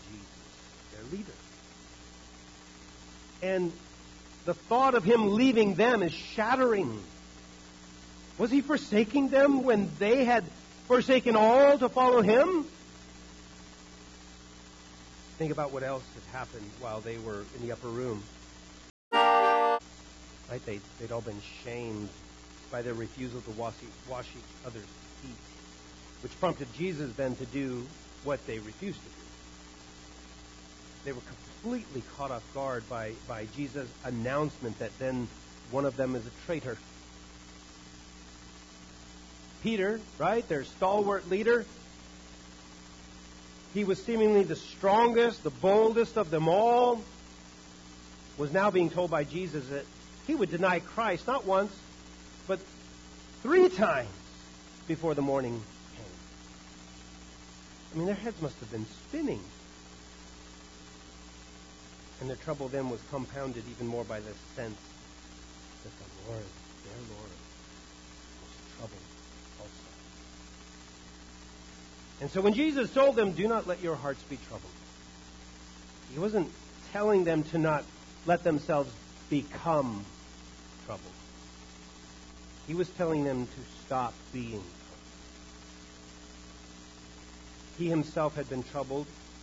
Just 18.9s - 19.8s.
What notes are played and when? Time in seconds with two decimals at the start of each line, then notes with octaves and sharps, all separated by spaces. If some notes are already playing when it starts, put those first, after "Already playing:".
19.13 A#3 D4 G4 A#4 A#5
19.43 G4 G5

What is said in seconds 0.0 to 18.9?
Jesus, their leader. And the thought of him leaving them is shattering. Was he forsaking them when they had forsaken all to follow him? Think about what else had happened while they were in the upper room.